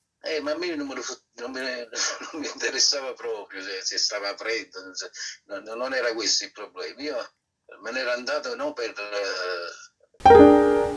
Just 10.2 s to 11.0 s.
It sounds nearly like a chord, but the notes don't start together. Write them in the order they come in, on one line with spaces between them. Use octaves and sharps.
G5 A#4 G#4 D4